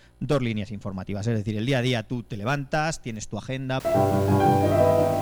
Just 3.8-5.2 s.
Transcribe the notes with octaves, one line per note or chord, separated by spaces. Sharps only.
E5
G2 G5
G2
G2 G#5
G5
G2
D#4 D#5
E5
B3 D#5
D#4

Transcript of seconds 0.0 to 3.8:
dos líneas informativas, es decir, el día a día tú te levantas, tienes tu agenda